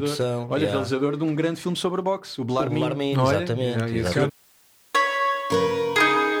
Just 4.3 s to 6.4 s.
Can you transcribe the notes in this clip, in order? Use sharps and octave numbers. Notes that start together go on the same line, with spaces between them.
C#5 B5
C#3 A#4 B4
D#4 F4 G#4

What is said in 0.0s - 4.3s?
produção. Olha, yeah. realizador de um grande filme sobre boxe, o O Belarmino. Belarmino, Olha, exatamente. yeah, esse Que eu exatamente.